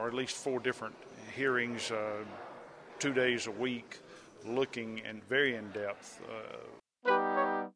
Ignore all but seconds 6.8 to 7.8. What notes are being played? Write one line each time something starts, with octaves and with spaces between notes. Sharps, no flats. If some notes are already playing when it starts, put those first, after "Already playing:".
G3 B3 D#4 G4 B4
C#5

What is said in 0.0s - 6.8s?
or at least four different hearings, uh, two days a week, looking in very in depth uh,